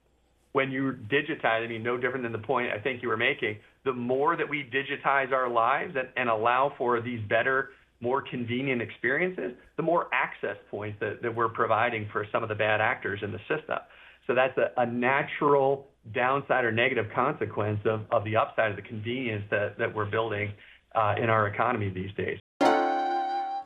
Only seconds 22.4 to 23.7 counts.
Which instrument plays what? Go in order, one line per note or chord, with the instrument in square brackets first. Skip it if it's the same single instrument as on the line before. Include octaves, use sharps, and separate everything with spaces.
[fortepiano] C#4 D#4 A4 [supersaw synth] F4 F#5 [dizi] G5